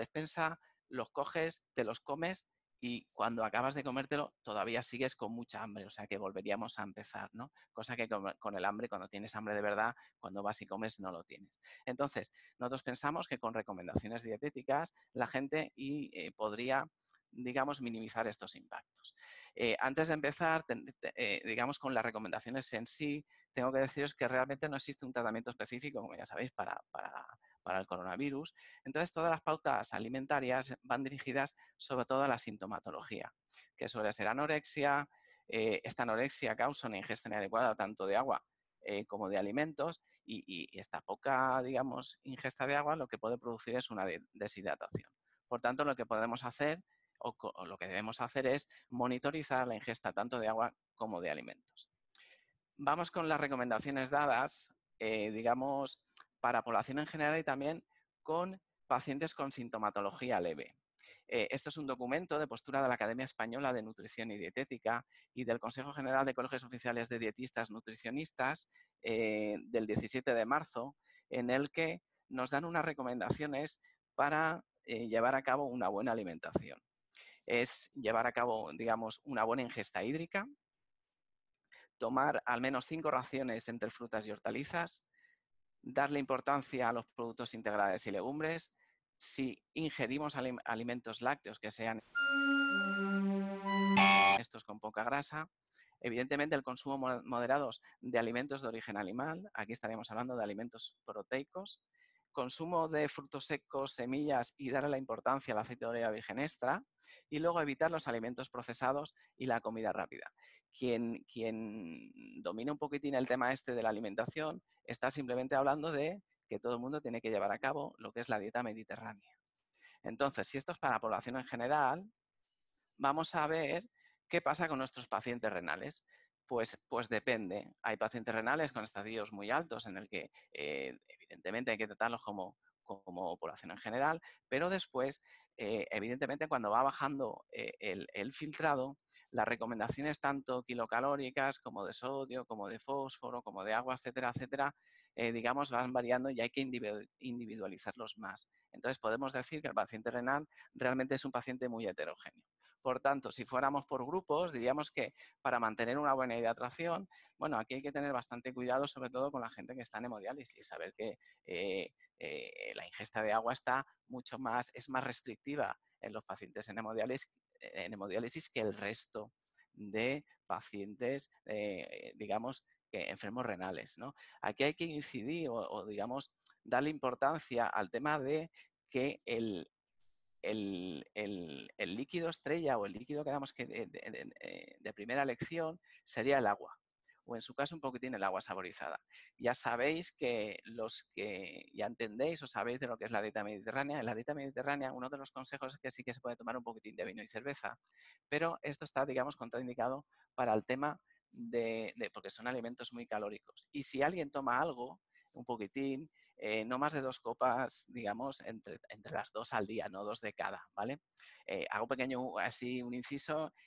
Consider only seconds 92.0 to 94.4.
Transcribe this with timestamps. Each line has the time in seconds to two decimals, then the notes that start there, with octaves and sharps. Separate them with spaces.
92.15 C#4 F6
92.68 G3
93.65 B5
93.97 G5 A5 C#6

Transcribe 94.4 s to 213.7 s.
estos con poca grasa, evidentemente el consumo moderado de alimentos de origen animal, aquí estaríamos hablando de alimentos proteicos, consumo de frutos secos, semillas y darle la importancia al aceite de oliva virgen extra y luego evitar los alimentos procesados y la comida rápida. Quien, quien domina un poquitín el tema este de la alimentación está simplemente hablando de que todo el mundo tiene que llevar a cabo lo que es la dieta mediterránea. Entonces, si esto es para la población en general, vamos a ver qué pasa con nuestros pacientes renales. Pues, pues, depende. Hay pacientes renales con estadios muy altos en el que eh, evidentemente hay que tratarlos como, como población en general, pero después, eh, evidentemente, cuando va bajando eh, el, filtrado, las recomendaciones tanto kilocalóricas como de sodio, como de fósforo, como de agua, etcétera, etcétera, digamos, van variando y hay que individualizarlos más. Entonces, podemos decir que el paciente renal realmente es un paciente muy heterogéneo. Por tanto, si fuéramos por grupos, diríamos que para mantener una buena hidratación, bueno, aquí hay que tener bastante cuidado, sobre todo con la gente que está en hemodiálisis, saber que eh, eh, la ingesta de agua está mucho más, es más restrictiva en los pacientes en hemodiálisis, hemodiálisis que el resto de pacientes, eh, digamos, enfermos renales. Aquí hay que incidir o, digamos, darle importancia al tema de que el, el, líquido estrella o el líquido que damos que eh, de, primera elección sería el agua o en su caso un poquitín el agua saborizada. Ya sabéis que los que ya entendéis o sabéis de lo que es la dieta mediterránea, en la dieta mediterránea uno de los consejos es que sí que se puede tomar un poquitín de vino y cerveza, pero esto está, digamos, contraindicado para el tema de, porque son alimentos muy calóricos. Y si alguien toma algo, un poquitín, eh, no más de dos copas, digamos, entre, entre, las dos al día, no dos de cada, ¿vale? Eh, hago pequeño así un inciso